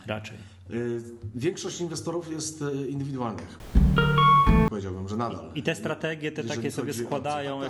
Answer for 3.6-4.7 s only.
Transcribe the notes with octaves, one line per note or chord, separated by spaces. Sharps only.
D3 F#3
A#4
C#6
E3 A3 D#4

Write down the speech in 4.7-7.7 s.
powiedziałbym, że nadal. I te strategie, te takie sobie składają, tak,